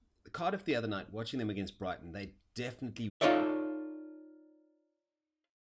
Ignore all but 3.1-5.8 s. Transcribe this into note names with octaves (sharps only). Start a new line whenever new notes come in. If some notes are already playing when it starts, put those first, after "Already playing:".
D#4 F4 A4 C#5 D5 E5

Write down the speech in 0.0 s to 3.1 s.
Cardiff the other night, watching them against Brighton, they definitely